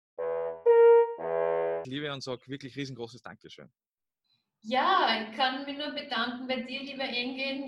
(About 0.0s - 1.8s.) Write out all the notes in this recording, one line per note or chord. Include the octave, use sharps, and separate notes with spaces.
E2
A#4
E2